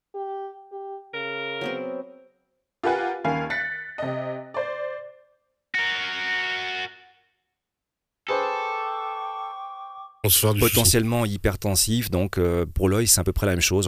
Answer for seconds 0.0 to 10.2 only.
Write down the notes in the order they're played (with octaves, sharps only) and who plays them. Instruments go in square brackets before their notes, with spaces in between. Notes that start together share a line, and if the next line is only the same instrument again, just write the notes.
[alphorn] G4
G4
[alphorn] C#3 [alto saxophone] A#4
[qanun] F#3 B3 C4
[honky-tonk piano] F4 G4 A#4 B4 F#5 G#5
D#2 A#3 C#4 F5 G#5 B5
F#6 A6 B6 C#7
C3 D#5
C5 D5
[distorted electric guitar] F#4 A#4
[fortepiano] G#4 B4 C5 [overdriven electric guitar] A4 [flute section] G5 C#6 D6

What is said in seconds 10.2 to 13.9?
souci. potentiellement hypertensif. Donc euh, pour l'œil, c'est à peu près la même chose.